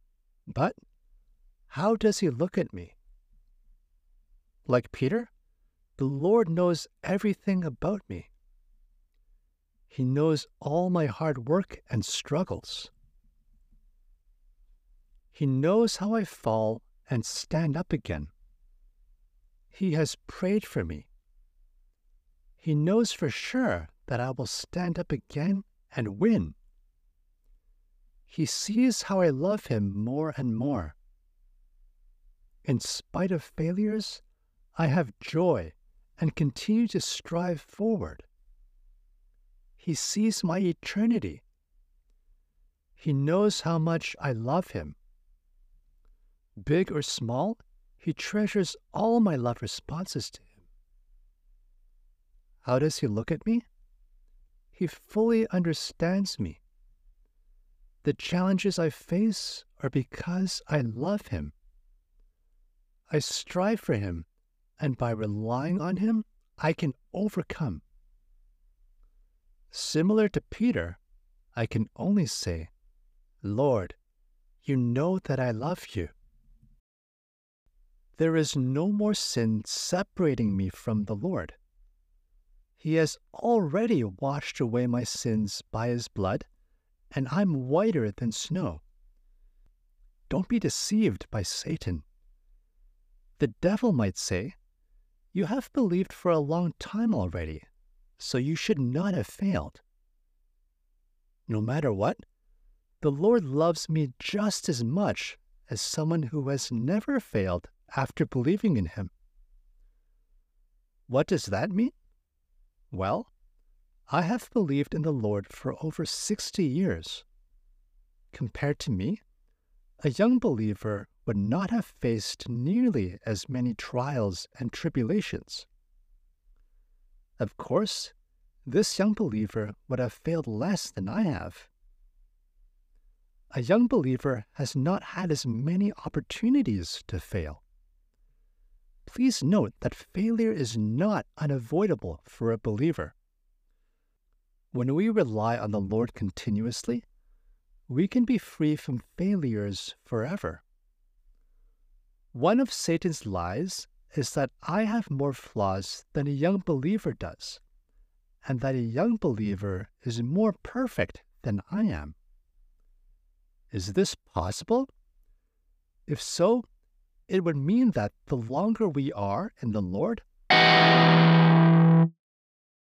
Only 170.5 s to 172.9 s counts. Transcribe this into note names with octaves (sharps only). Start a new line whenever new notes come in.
E3 G4 D#5 F#5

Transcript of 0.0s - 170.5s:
But how does He look at me? Like Peter, the Lord knows everything about me. He knows all my hard work and struggles. He knows how I fall and stand up again. He has prayed for me. He knows for sure that I will stand up again and win. He sees how I love him more and more. In spite of failures, I have joy and continue to strive forward. He sees my eternity. He knows how much I love him. Big or small, he treasures all my love responses to him. How does he look at me? He fully understands me. The challenges I face are because I love him. I strive for him, and by relying on him, I can overcome. Similar to Peter, I can only say, Lord, you know that I love you. There is no more sin separating me from the Lord. He has already washed away my sins by his blood, and I'm whiter than snow. Don't be deceived by Satan. The devil might say, You have believed for a long time already, so you should not have failed. No matter what, the Lord loves me just as much as someone who has never failed after believing in Him. What does that mean? Well, I have believed in the Lord for over 60 years. Compared to me, a young believer would not have faced nearly as many trials and tribulations. Of course, this young believer would have failed less than I have. A young believer has not had as many opportunities to fail. Please note that failure is not unavoidable for a believer. When we rely on the Lord continuously, we can be free from failures forever. One of Satan's lies is that I have more flaws than a young believer does, and that a young believer is more perfect than I am. Is this possible? If so, it would mean that the longer we are in the Lord,